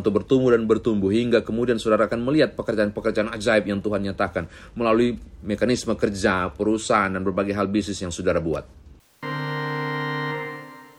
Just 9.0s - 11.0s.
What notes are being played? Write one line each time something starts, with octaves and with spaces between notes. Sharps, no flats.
D3 C4 A#4 C6